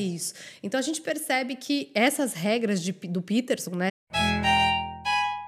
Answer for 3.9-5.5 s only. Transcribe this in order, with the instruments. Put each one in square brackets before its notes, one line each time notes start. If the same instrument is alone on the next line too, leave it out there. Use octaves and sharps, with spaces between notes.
[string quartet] E2 B2 G#3 E5 G#5
G5 A#5
G#5 B5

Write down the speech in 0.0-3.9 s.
isso. Então a gente percebe que essas regras de, do Peterson, né?